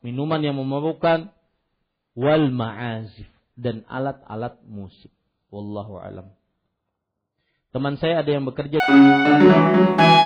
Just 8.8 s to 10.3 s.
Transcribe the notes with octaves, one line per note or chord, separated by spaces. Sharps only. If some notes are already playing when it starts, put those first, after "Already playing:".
Already playing: F#5
C#3
D3
F#3
E3
F#3
E3 G#5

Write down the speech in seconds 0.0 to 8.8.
minuman yang memabukkan, wal ma'azif dan alat-alat musik. Wallahu alam. Teman saya ada yang bekerja